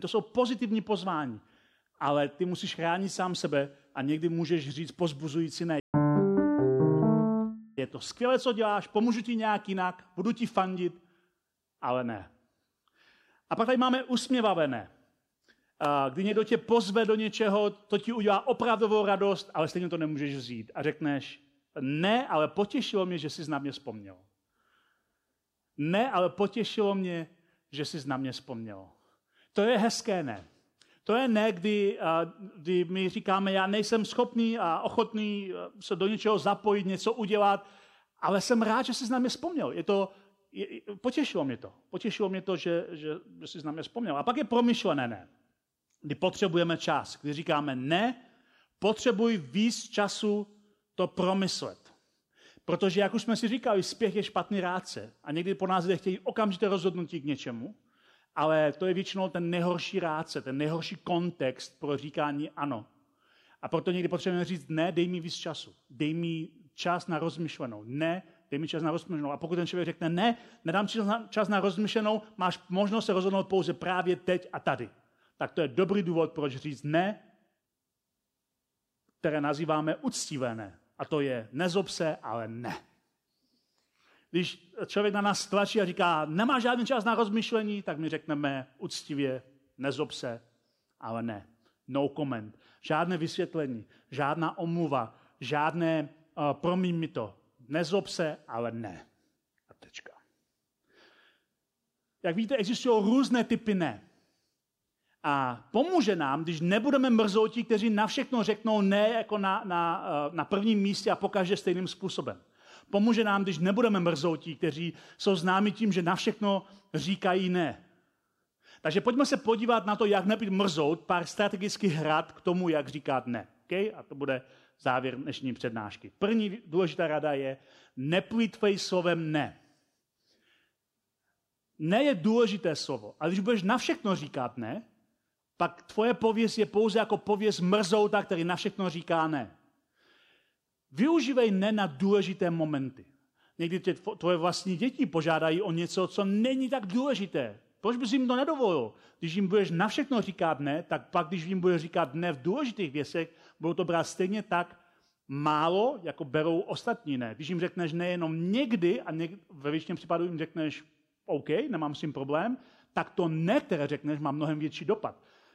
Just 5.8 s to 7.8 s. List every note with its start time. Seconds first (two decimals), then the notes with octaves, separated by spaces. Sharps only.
5.94 D3
6.15 G3
6.37 D4
6.58 C3
6.80 D#3
7.02 A3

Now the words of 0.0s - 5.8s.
To jsou pozitivní pozvání. Ale ty musíš chránit sám sebe a někdy můžeš říct pozbuzující ne.